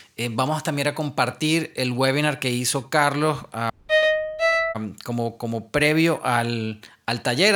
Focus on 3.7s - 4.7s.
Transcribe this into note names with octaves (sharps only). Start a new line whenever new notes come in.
D#5
E5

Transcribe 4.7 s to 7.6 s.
como, como previo al, al taller.